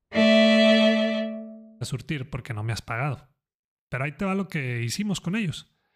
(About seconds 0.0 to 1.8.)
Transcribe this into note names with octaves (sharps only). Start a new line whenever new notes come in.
A3 D5 E5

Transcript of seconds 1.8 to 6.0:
a surtir porque no me has pagado? Pero ahí te va lo que hicimos con ellos.